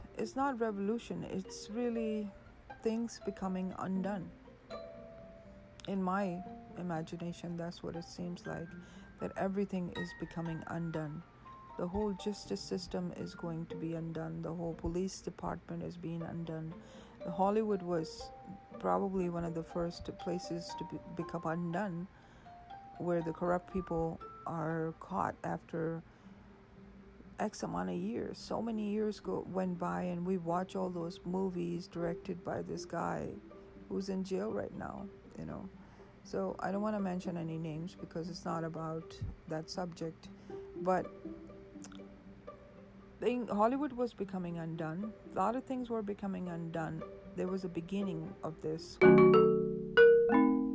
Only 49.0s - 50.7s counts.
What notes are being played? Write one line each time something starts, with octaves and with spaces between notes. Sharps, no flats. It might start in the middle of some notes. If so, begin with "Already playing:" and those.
D#3 F#3 A3 C#4 F4 F#4
F#4
A4
A#4
A3 C4 D#4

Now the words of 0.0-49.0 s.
it's not revolution. It's really things becoming undone. In my imagination that's what it seems like that everything is becoming undone the whole justice system is going to be undone the whole police department is being undone. Hollywood was probably one of the first places to be, become undone where the corrupt people are caught after x amount of years. So many years go went by and we watch all those movies directed by this guy who's in jail right now you know. So i don't want to mention any names because it's not about that subject but thing, Hollywood was becoming undone. A lot of things were becoming undone. There was a beginning of this